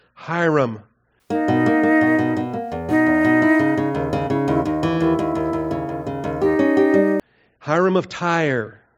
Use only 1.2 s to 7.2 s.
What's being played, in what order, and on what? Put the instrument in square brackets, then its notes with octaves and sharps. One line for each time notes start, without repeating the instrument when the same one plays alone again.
[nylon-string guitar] A#3 [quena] D#4
[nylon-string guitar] B2
A#3
A#3
B2
B2
B2
A#3
E2
[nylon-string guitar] B2 [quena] D#4
[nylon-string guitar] E2
B2
E4
C#3
C#3
D#2
C#3
[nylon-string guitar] C#3 [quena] E4
[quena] D#4
[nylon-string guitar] D#2 [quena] E4
[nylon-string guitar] D#2 [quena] D#4
[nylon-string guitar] E3
[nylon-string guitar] D#2 [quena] E4
[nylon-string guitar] D#2
D#2
D#2
C#3
D#2
C#3
D#2
[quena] D#4 [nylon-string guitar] G4
[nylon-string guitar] C#4
G4
G3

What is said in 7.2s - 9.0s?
Hiram of Tyre.